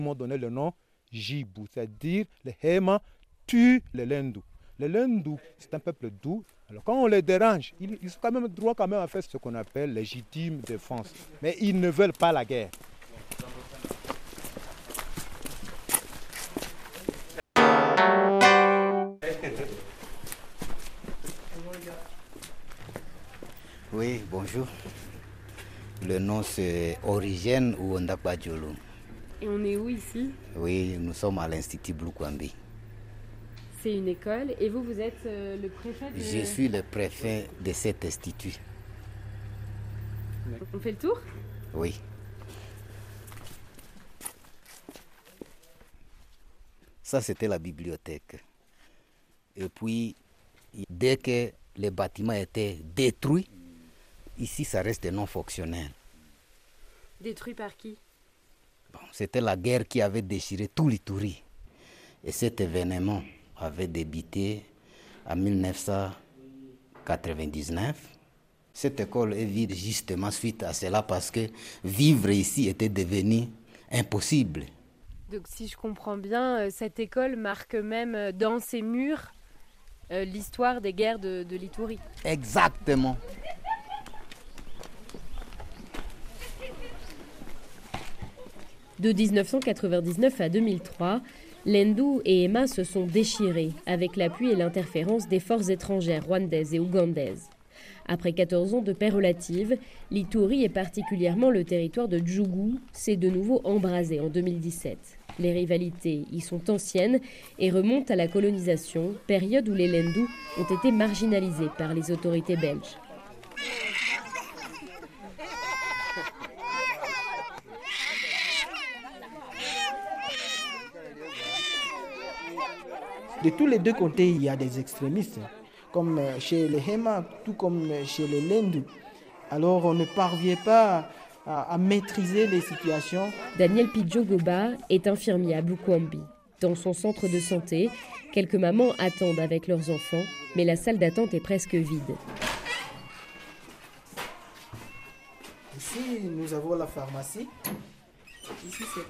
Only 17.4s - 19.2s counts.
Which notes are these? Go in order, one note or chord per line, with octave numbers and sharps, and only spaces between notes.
D#2 C#3 A#3 B3 A4
F#3 G3 A3
F#4 B4 C5 D5 F#5 G5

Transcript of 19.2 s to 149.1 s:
Oui, bonjour. Le nom c'est Origène ou Ondakbadjolo. Et on est où ici? Oui, nous sommes à l'Institut Bloukwambi. C'est une école et vous, vous êtes euh, le préfet de... Je suis le préfet de cet institut. On fait le tour? Oui. Ça, c'était la bibliothèque. Et puis, dès que les bâtiments étaient détruits, ici, ça reste non fonctionnel. Détruit par qui? Bon, C'était la guerre qui avait déchiré tout l'Itourie. Et cet événement avait débuté en 1999. Cette école est vide justement suite à cela parce que vivre ici était devenu impossible. Donc si je comprends bien, euh, cette école marque même euh, dans ses murs euh, l'histoire des guerres de, de l'Itourie. Exactement. De 1999 à 2003, Lendu et Emma se sont déchirés avec l'appui et l'interférence des forces étrangères rwandaises et ougandaises. Après 14 ans de paix relative, l'Ituri et particulièrement le territoire de Djougou s'est de nouveau embrasé en 2017. Les rivalités y sont anciennes et remontent à la colonisation, période où les Lendu ont été marginalisés par les autorités belges. De tous les deux côtés, il y a des extrémistes, comme euh, chez les Hema, tout comme euh, chez les Lendu. Alors on ne parvient pas à, à maîtriser les situations. Daniel Pidjogoba est infirmier à Bukwambi. Dans son centre de santé, quelques mamans attendent avec leurs enfants, mais la salle d'attente est presque vide. Ici, nous avons la pharmacie. Ici, c'est